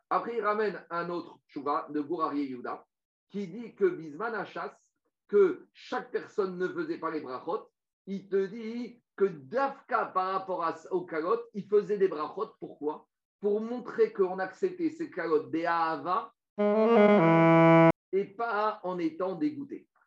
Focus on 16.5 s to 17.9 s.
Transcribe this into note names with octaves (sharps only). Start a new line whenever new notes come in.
G#3
A3
A#3
G#3
G#3
E3